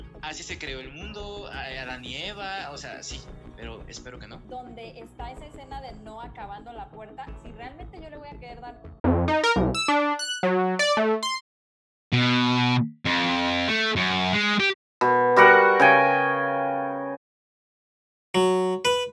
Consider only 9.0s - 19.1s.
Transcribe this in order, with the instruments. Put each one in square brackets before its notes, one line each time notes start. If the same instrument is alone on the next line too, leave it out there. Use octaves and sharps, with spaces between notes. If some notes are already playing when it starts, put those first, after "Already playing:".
[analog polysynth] F2
D#4
A#4
C2
E6
D4
F#6
F#3
D5
A3
C6
[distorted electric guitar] B2
F2
A3
F#2
G#3
G4
[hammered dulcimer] B2
G3 F#4 A#4 F#5
C#3 G5 G#5
[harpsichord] F#3
B4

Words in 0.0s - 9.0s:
así se creó el mundo, a- Adán y Eva, o sea, sí, pero espero que no. donde está esa escena de no acabando la puerta, si realmente yo le voy a querer dar